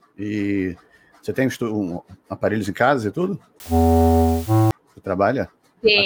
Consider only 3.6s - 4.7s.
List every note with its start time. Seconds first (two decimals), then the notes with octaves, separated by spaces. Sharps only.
3.68 E2
4.47 A2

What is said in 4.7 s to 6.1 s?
Você trabalha? Tenho.